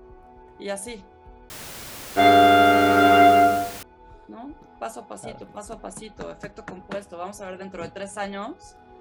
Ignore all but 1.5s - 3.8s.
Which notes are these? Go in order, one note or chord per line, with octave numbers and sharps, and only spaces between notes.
G2 G#3 F5